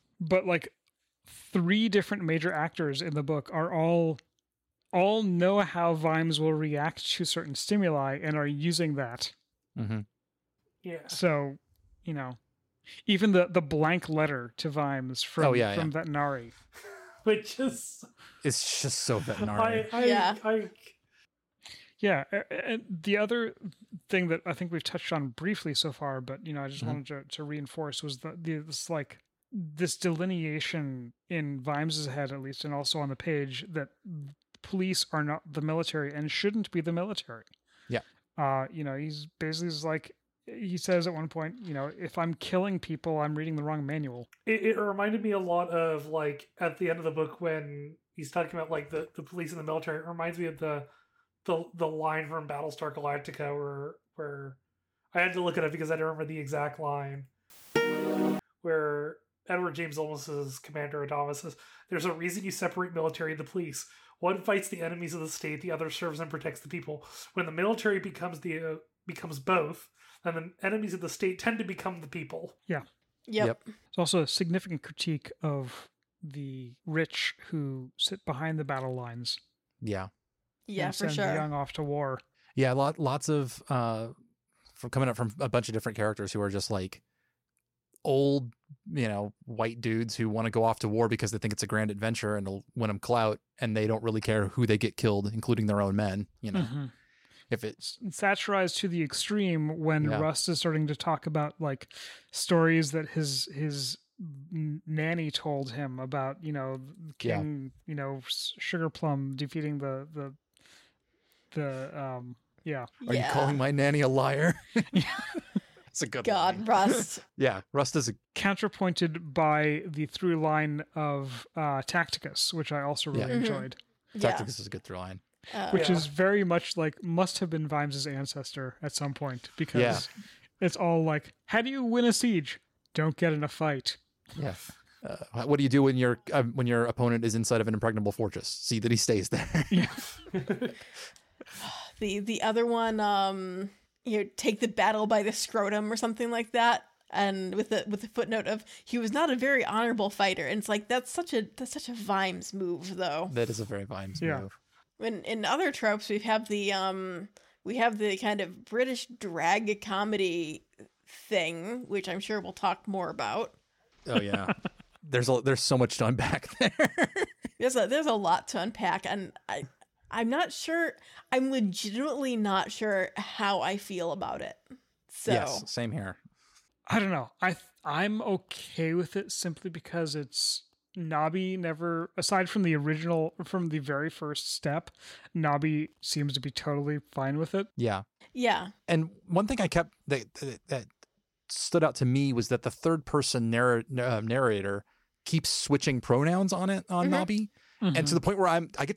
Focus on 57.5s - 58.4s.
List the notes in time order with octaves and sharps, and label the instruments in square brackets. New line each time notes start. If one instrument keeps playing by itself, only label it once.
[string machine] D#3 G3 B3 D#4 F#4 [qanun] A#4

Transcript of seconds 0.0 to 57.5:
but like three different major actors in the book are all all know how Vimes will react to certain stimuli and are using that. hmm Yeah. So, you know, even the the blank letter to Vimes from Oh, yeah, from yeah. Vetinari. Which is It's just so veterinary. I, I, Yeah. I Yeah, a- a- and the other thing that I think we've touched on briefly so far, but you know, I just wanted to, to reinforce was the, the this like this delineation in Vimes's head, at least, and also on the page that police are not the military and shouldn't be the military. Yeah. Uh, you know, he's basically just like he says at one point, you know, if I'm killing people, I'm reading the wrong manual. it, it reminded me a lot of like at the end of the book when he's talking about like the, the police and the military. It reminds me of the the the line from Battlestar Galactica where where I had to look at it up because I don't remember the exact line